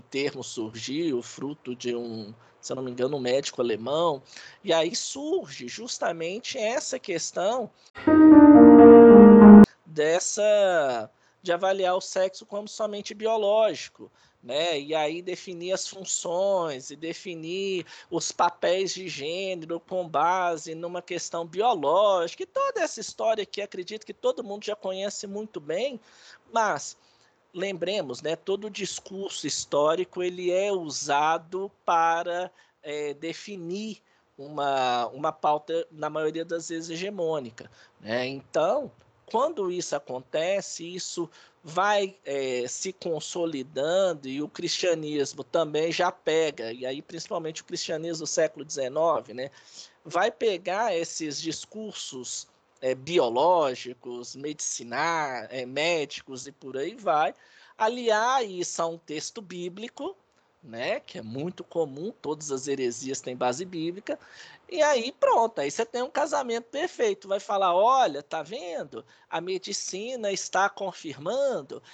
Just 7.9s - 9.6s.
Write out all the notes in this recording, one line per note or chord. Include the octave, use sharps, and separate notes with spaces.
D#4
D4
A#3
A#3
G#3
G#3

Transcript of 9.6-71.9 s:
dessa de avaliar o sexo como somente biológico né? E aí definir as funções e definir os papéis de gênero com base numa questão biológica e toda essa história que acredito que todo mundo já conhece muito bem, mas lembremos, né? Todo discurso histórico ele é usado para é, definir uma, uma pauta na maioria das vezes hegemônica, né? Então quando isso acontece, isso vai é, se consolidando e o cristianismo também já pega, e aí principalmente o cristianismo do século XIX, né, vai pegar esses discursos é, biológicos, medicinar, é, médicos e por aí vai, aliar isso a um texto bíblico né? Que é muito comum, todas as heresias têm base bíblica. E aí pronto, aí você tem um casamento perfeito. Vai falar: olha, tá vendo? A medicina está confirmando